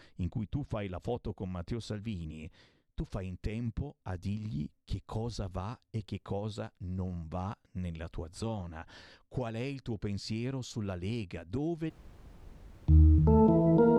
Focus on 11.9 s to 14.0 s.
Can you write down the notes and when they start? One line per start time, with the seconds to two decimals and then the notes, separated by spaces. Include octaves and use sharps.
12.88 D#2
13.27 A3
13.48 E3
13.78 A#3